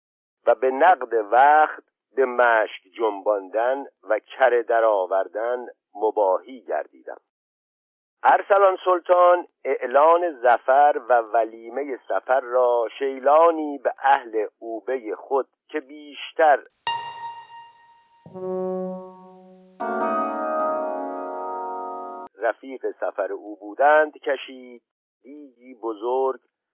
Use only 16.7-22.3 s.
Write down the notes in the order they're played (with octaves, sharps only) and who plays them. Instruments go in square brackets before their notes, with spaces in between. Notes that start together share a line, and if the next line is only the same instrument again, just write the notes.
[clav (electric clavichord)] A#5
[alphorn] F#3
[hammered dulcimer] A3 A#3 C#4 F#4
D#4 G#4 D#5 F#5
C#4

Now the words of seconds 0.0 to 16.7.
و به نقد وقت به مشک جنباندن و کره در آوردن مباهی گردیدم. ارسلان سلطان اعلان زفر و ولیمه سفر را شیلانی به اهل اوبه خود که بیشتر